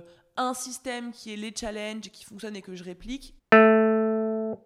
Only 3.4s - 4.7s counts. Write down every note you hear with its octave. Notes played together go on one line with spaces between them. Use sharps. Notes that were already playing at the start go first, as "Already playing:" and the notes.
A3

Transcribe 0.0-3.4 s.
un système qui est les challenges qui fonctionne et que je réplique.